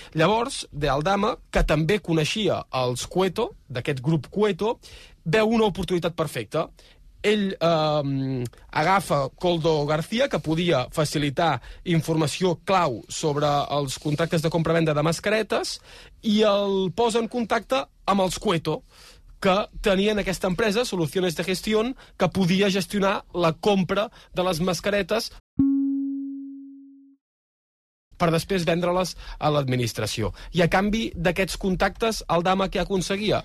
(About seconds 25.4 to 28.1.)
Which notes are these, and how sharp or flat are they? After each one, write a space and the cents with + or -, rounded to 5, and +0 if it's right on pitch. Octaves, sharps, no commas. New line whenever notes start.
C#4 -15